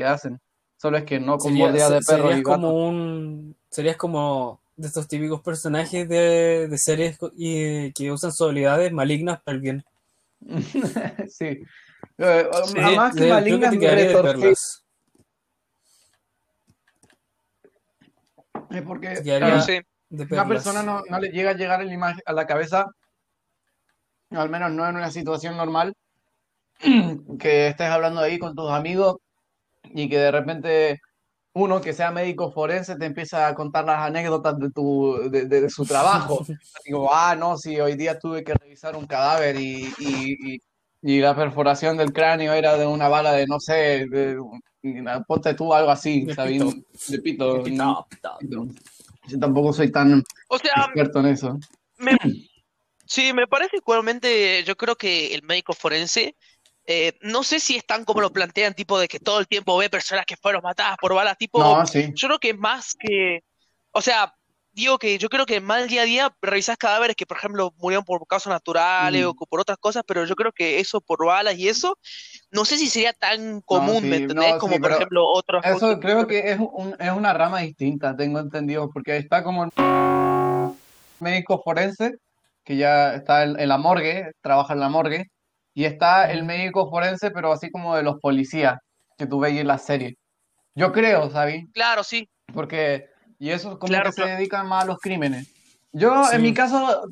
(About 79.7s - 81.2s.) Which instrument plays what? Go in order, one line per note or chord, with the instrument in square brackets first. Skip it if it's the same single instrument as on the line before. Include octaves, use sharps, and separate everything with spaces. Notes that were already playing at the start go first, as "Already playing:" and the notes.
[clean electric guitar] C#3 C#4 F#4 C#5